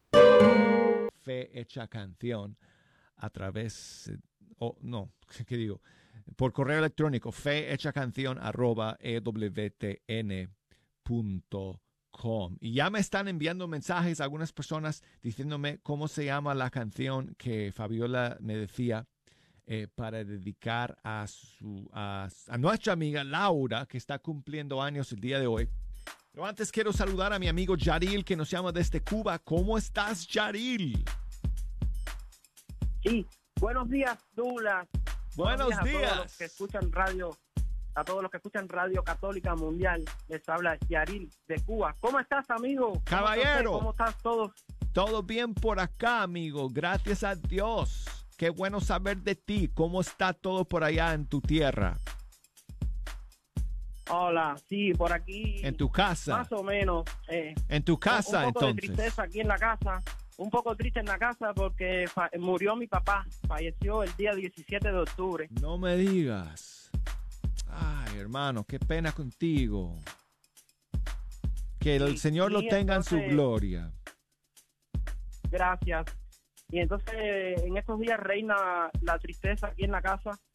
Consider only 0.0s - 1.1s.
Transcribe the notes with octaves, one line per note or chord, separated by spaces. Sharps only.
G#4 B4 C5 D5
G#3 A#3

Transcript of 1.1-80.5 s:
Fe Hecha Canción a través, o no, ¿qué digo? Por correo electrónico, fe hecha canción arroba Y ya me están enviando mensajes algunas personas diciéndome cómo se llama la canción que Fabiola me decía eh, para dedicar a, su, a, a, nuestra amiga Laura, que está cumpliendo años el día de hoy. Pero antes quiero saludar a mi amigo Yaril, que nos llama desde Cuba. ¿Cómo estás, Yaril? Sí, buenos días, Dula. Buenos, buenos días, días. A todos los que escuchan radio a todos los que escuchan Radio Católica Mundial. Les habla Yaril de Cuba. ¿Cómo estás, amigo? ¿Cómo Caballero. ¿Cómo estás todos? Todo bien por acá, amigo. Gracias a Dios. Qué bueno saber de ti. ¿Cómo está todo por allá en tu tierra? Hola, sí, por aquí. En tu casa. Más o menos. Eh, en tu casa, un poco entonces. de tristeza aquí en la casa. Un poco triste en la casa porque murió mi papá. Falleció el día 17 de octubre. No me digas. Ay, hermano, qué pena contigo. Que el Sí, Señor lo tenga en su gloria. Gracias. Y entonces en estos días reina la tristeza aquí en la casa,